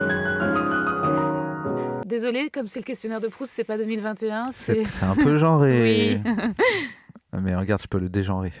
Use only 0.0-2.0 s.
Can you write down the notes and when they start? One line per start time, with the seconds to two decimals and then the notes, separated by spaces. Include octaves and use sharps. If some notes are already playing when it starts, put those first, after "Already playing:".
Already playing: F#2 D#3 G#3 C#4 F#6
0.10 G#6
0.26 F#6
0.40 G#2 F3 G#3 C#4 F6
0.55 D#6
0.71 F#6
0.87 D#6
1.03 D#2 D#3 F#3 A#3 C#4 D#6
1.17 A#5
1.64 B2 G#3 C#4